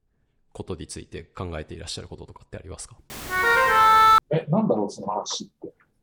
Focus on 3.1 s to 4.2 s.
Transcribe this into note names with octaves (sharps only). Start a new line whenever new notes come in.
F#4
A#4
C5
A4